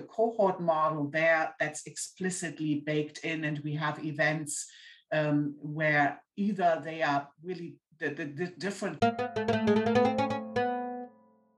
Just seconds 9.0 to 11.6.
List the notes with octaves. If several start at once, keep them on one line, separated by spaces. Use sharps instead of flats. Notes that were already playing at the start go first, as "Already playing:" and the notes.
A#3
B3
A3
A#3
A3
G#3
A3
A#3
B3
C4
C#4
C#4
B3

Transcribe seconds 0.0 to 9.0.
cohort model there that's explicitly baked in, and we have events um, where either they are really the, the, the, different